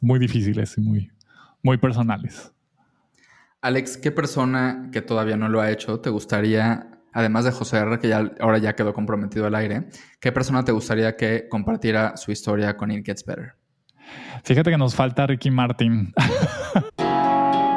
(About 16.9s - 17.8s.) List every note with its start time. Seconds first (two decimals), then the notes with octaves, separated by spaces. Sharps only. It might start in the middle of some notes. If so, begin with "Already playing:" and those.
16.99 C#3 F#3 A#3 E4
17.24 C#4
17.53 G3 C#4 G#5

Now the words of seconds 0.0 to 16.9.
muy difíciles y muy muy personales. Alex qué persona que todavía no lo ha hecho te gustaría además de José R., que ya, ahora ya quedó comprometido al aire, ¿qué persona te gustaría que compartiera su historia con It Gets Better? Fíjate que nos falta Ricky Martin.